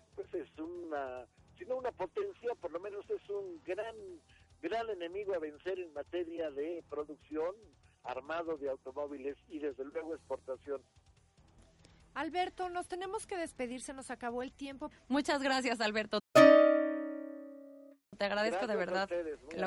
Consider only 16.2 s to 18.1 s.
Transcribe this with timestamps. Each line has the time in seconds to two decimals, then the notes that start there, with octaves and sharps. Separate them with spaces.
16.35 C#4 D#4 D5 D#5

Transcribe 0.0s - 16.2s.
pues es una, si no una potencia, por lo menos es un gran, gran enemigo a vencer en materia de producción, armado de automóviles y desde luego exportación. Alberto, nos tenemos que despedir, se nos acabó el tiempo. Muchas gracias, Alberto.